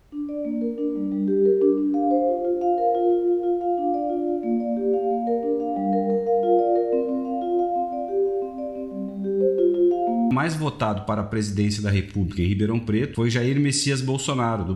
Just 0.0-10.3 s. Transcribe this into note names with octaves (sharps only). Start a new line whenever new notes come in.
D4
D5
A#3
A#4
D4
G3
G3
G4
A#4
D4
D4
F5
C5
F4
F4
F5
A#4
F4
F4
F5
F4
F5
D4
D5
F4
F5
A#3
D5
G4
F5
A#3
A#4
D4
F5
G3
A#4
A#4
F5
F4
D5
A#4
C4
C4
F5
F4
F5
C4
D5
G4
F5
C4
D5
C4
G3
G3
G4
C5
F4
F4
F5
A#3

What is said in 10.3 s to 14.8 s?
mais votado para a presidência da República em Ribeirão Preto foi Jair Messias Bolsonaro, do